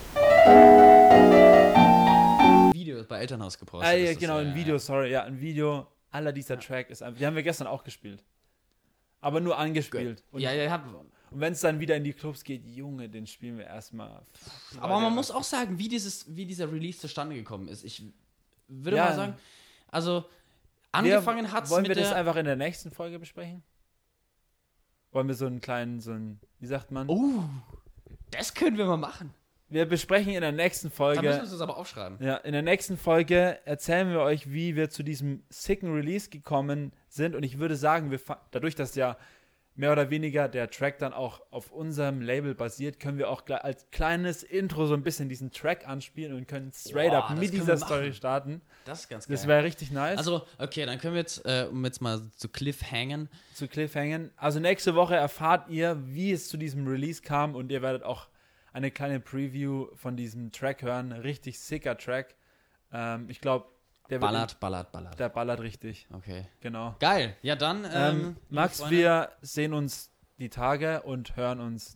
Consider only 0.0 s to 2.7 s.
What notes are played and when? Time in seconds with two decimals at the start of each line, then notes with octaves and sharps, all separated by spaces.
0.16 D5
0.23 D#5
0.30 E5
0.38 F5
0.45 G#3 B3 D#4 G#4 E5 F#5
0.78 E5 F#5
1.10 F#3 B3 D#4 G#4 D#5 F5
1.31 D5 E5
1.53 D#5 F5
1.75 F3 A#3 D4 G5 A5
2.07 G#5 A#5
2.39 F#3 A#3 C#4 G5 A5